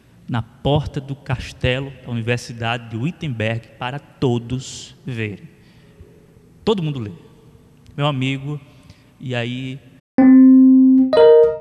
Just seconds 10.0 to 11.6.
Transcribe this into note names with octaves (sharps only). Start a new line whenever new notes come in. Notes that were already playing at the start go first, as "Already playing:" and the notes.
C4
A#4 D#5